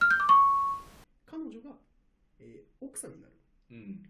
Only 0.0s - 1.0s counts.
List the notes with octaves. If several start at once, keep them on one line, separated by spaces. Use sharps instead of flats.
F6
G6
D6
C#6